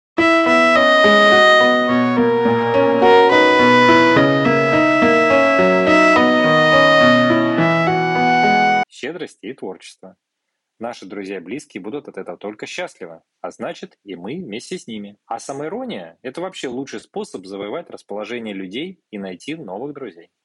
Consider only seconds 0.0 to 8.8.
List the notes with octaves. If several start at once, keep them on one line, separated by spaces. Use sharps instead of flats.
E4 E5
B3 E5
C#4 D#5
G#3
F#4
B3
B2 C#5
A#3 A#4
A#2
C#4
F#4 A#4
D#4 B4
B2
E4
C#3 D#5
A#3 E5
D#4
A#3
C#4
F#3
D#4 E5
B3 D#5
D#3
C#4
B2
E4
E3 E5
F#4 F#5
B3
G#3